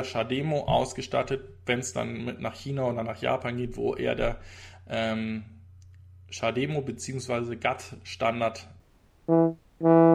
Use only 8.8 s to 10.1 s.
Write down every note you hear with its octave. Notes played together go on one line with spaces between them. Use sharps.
E3
E3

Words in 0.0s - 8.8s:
Shademo ausgestattet, wenn es dann mit nach China oder nach Japan geht, wo eher der ähm, Shademo bzw. GATT-Standard